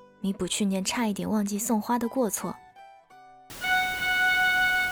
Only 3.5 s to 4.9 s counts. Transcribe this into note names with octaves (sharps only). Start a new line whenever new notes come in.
F#5
F#5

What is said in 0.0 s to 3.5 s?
弥补去年差一点忘记送花的过错。”